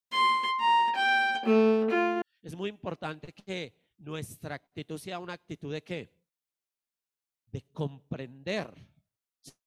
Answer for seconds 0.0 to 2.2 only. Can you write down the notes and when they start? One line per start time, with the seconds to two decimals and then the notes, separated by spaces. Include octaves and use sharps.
0.12 C6
0.60 A#5
0.95 G5
1.45 A3
1.90 F4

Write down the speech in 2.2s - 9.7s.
Es muy importante que nuestra actitud sea una actitud de qué? De comprender